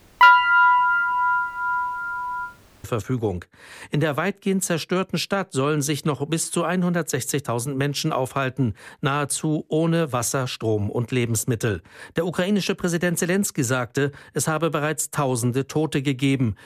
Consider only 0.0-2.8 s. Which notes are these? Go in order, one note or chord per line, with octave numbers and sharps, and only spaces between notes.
B5 F6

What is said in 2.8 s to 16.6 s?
Verfügung. In der weitgehend zerstörten Stadt sollen sich noch bis zu 160.000 Menschen aufhalten, nahezu ohne Wasser, Strom und Lebensmittel. Der ukrainische Präsident Zelensky sagte, es habe bereits Tausende Tote gegeben.